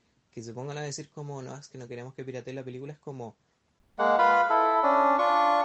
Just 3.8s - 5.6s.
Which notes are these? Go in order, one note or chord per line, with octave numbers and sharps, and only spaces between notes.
G#3 A#3 F#5
F4 B4 F5 B5
E4 A4
C#4 D4
D4 F4 C#6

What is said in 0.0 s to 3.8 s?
que se pongan a decir como, no, es que no queremos que piratee la película, es como,